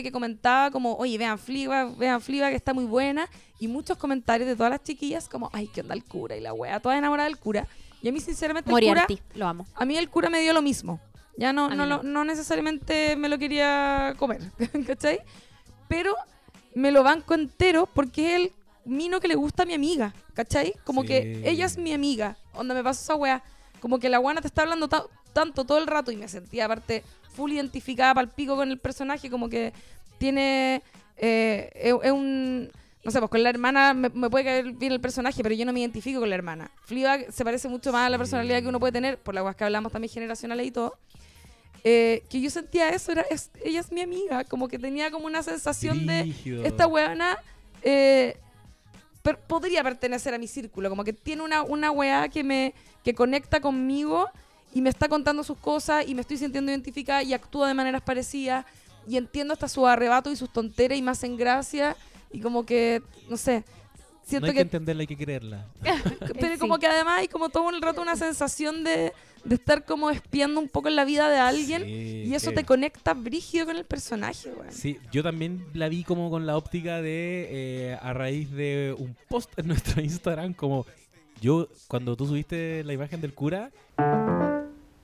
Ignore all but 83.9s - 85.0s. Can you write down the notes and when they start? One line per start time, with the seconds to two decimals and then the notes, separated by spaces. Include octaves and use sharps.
83.98 D3
84.13 A3
84.27 F2
84.41 D4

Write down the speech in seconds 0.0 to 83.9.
que comentaba como, oye, vean Fleabag, vean Fleabag, que está muy buena. Y muchos comentarios de todas las chiquillas como, ay, ¿qué onda el cura? Y la wea, toda enamorada del cura. Y a mí, sinceramente, el cura, Moriarty, lo amo. a mí el cura me dio lo mismo. Ya no, no, no. lo- no necesariamente me lo quería comer, ¿cachai? Pero me lo banco entero porque es el mino que le gusta a mi amiga, ¿cachai? Como Sí. que ella es mi amiga, donde me pasó esa wea. Como que la guana te está hablando ta- tanto todo el rato y me sentía aparte full identificada para el pico con el personaje, como que tiene... eh, es, es un... No sé, pues con la hermana me, me puede caer bien el personaje, pero yo no me identifico con la hermana. Fleabag se parece mucho más a la personalidad que uno puede tener, por las que hablamos también generacionales y todo. Eh, que yo sentía eso, era, es- ella es mi amiga, como que tenía como una sensación Brígido. de esta weona eh, per- podría pertenecer a mi círculo, como que tiene una, una weá que me que conecta conmigo y me está contando sus cosas y me estoy sintiendo identificada y actúa de maneras parecidas y entiendo hasta sus arrebatos y sus tonteras y más en gracia y como que, no sé, No siento hay que que entenderla, hay que quererla. pero Sí. como que además hay como todo el rato una sensación de, de estar como espiando un poco en la vida de alguien Sí, y eso que- te conecta brígido con el personaje, weón. Sí, yo también la vi como con la óptica de eh, a raíz de un post en nuestro Instagram, como yo cuando tú subiste la imagen del cura